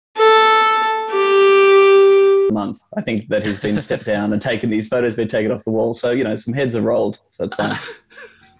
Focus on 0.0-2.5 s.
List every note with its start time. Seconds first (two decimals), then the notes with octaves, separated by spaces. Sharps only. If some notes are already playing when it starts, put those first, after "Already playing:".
0.18 A4
1.11 G4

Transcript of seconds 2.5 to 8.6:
month. I think that he's been stepped down and taken these photos been taken off the wall. So you know, some heads are rolled. So it's fine.